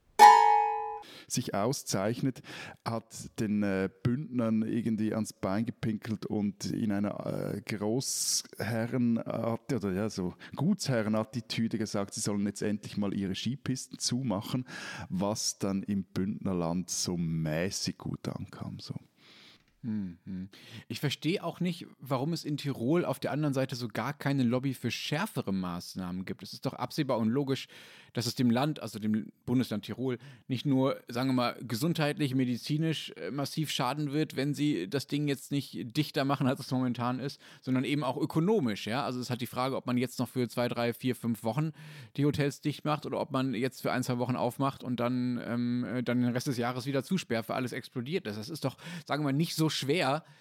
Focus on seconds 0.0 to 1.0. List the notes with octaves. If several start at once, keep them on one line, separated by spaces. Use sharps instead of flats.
A4 G#5 A#5 B5